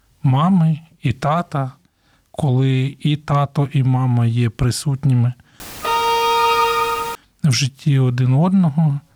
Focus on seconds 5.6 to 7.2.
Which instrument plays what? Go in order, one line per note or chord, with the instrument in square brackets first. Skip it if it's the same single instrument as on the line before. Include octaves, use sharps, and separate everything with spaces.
[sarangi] A#4 [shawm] D#6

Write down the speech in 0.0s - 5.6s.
мами і тата, коли і тато, і мама є присутніми